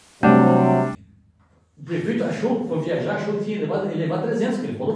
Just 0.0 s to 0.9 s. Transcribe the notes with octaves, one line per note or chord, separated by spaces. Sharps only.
C3 F#3 G3 A3 D4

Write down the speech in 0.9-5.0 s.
O prefeito achou, foi viajar, achou que tinha levado, ele levar 300, que ele falou